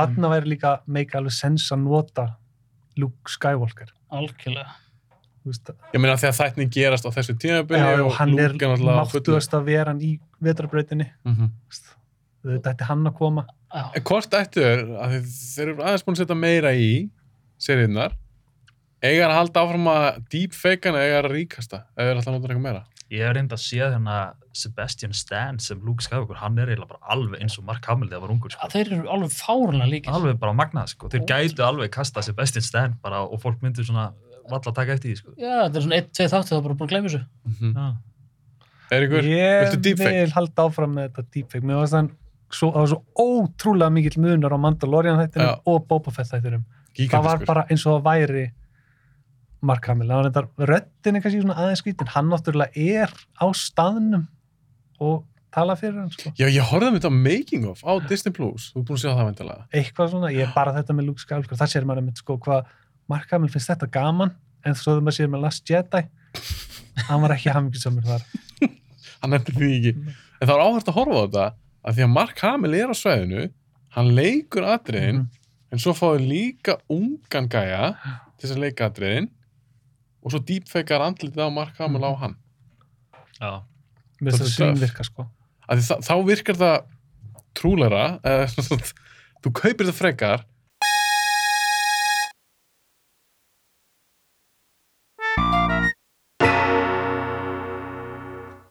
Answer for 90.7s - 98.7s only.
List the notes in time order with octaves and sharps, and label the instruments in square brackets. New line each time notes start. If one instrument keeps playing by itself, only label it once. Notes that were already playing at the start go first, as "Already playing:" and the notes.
[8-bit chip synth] G#5 G#6 A#6
[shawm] A4
[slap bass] A#1 [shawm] D6
[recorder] F5
[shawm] A#4 [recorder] E5
[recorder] A#6
[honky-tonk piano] B1 F#2 A#4 A5 B6 D#7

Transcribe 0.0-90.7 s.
þarna væri líka make alveg sens að nota Luke Skywalker Algjörlega. þú veist, Ég meina þegar þættin gerast á þessu tímabili já, og hann er náttúrulega máttuðast að vera hann í vetrabrautinni Mhm. þetta ætti hann að koma Já. En hvort ættu þeir, að þið- þeir eru aðeins búin að setja meira í seriðnar, eiga að halda áfram að deepfake-ana eiga að ríkasta, eða er alltaf að nota eitthvað meira? Ég hef reynd að sé hérna Sebastian Stan sem Luke Skywalker, hann er eiginlega bara alveg eins og Mark Hamill þegar hann var ungur, sko. Þeir eru alveg fárunlega líkir. Alveg bara magnað, sko. Þeir gætu alveg kasta Sebastian Stan bara og fólk myndu svona valla að taka eftir því, sko. Já, þetta er svona 1-2 þáttu þá bara búin að glemja þessu. Mm Já. Eiríkur, ég viltu deepfake? vil halda áfram með þetta deepfake mér varst hann svo, það var svo ótrúlega mikill munar á Mandalorian þættinum Já. og Boba Fett þættinum það var bara eins og það væri Mark Hamill, það var þetta er kannski svona aðeins skvítin, hann náttúrulega er á staðnum og tala fyrir hann sko. Já, ég horfði um þetta making of á Disney Plus, þú er búin að sjá það vendilega. eitthvað svona, ég er bara þetta með Luke Skywalker það sér maður með sko hvað Mark Hamill finnst þetta gaman, en svo þegar maður sér með Last Jedi hann var ekki hamingisamur þar Hann nefndi því ekki. En það er áhört að horfa á þetta, að því að Mark Hamill er á sveðinu, hann leikur atriðin, Mhm. en svo fáið líka ungan gæja til þess að leika atriðin, og svo deepfakear andlitið á Mark Hamill á hann. Já. með þess að Svolítið töff. svínvirka sko Að því þá, þá virkar það trúleira, eða svona, þú kaupir það frekar,